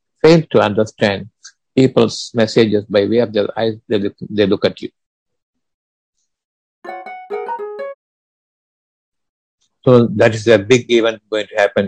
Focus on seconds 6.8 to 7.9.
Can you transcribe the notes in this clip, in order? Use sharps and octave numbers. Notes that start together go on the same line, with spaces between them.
F4 C#5 F#5
F#5
G#4 A#4 F#5
B4 A#5
G#4
C#5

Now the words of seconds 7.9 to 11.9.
So that is a big event going to happen.